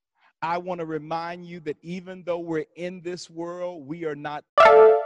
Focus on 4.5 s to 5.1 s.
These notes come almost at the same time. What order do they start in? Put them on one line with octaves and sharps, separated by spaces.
D5 E5 F5 A4